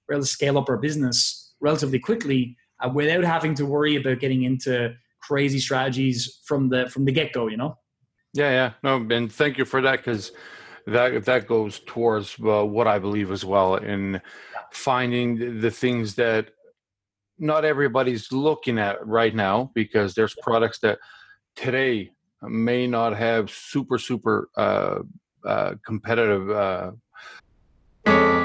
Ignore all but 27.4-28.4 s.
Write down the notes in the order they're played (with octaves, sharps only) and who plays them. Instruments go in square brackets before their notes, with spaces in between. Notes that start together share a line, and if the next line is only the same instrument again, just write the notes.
[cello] F2 [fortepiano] G#3 C#5 [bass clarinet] A4 [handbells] D6 B6